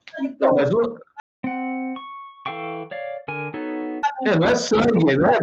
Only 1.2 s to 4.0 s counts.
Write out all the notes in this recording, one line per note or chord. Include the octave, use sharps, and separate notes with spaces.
C4 F#5
C#6
E3 A4 F5 G5 C#6
C#5 D5 F5
D3 A#4 G#5
B3 D#4 F#4 A4 C#5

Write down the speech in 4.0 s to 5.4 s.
é, não é sangue, né?